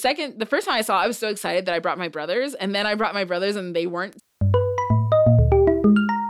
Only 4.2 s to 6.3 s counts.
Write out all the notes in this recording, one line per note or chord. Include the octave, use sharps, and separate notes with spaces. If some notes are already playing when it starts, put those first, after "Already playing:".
G2
B4
B5
A2
D#5
A#2
D2
G4
E4
G#3
F6
A#5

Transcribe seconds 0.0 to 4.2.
second, the first time I saw, it, I was so excited that I brought my brothers, and then I brought my brothers, and they weren't